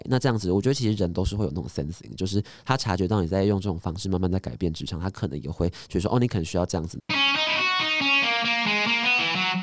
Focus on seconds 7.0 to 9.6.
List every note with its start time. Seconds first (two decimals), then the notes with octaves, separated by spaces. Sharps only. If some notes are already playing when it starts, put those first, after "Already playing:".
7.11 D#4
7.15 C#4
7.36 D#4
7.48 E4
7.58 F#4
7.80 D#4
8.01 C#4
8.22 A#3
8.44 A#3
8.66 G#3
8.87 A#3
9.03 B3
9.19 E3
9.36 F#3